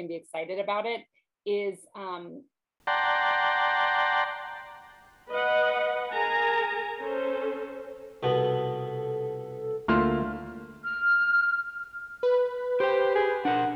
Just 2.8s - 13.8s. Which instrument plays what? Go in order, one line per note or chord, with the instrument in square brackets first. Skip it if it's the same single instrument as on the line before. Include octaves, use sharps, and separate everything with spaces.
[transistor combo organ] D5 F#5 G5 A5 A#5 C6
[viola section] B4 D#5 F#5
G#4 A#4 G#5 A#5
C#4 A4 C5
[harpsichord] C2 B2 B3 [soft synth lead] A4
[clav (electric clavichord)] D2 A3 A#3 [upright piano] F4 C6 F6
[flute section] F6
[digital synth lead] B4
[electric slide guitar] G4 G5 [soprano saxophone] C5
[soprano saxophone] G#4
[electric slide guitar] D4 A#4 [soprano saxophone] F#5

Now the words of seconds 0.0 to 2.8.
and be excited about it is um,